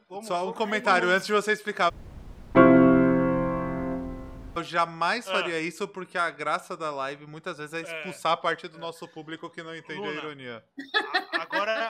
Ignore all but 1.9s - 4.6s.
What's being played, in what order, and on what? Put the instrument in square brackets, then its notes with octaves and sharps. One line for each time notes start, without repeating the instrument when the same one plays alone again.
[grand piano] C3 F3 E4 C5 C#6 F6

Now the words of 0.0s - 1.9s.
Vamos- Só um vamos- comentário vamos- antes de você explicar.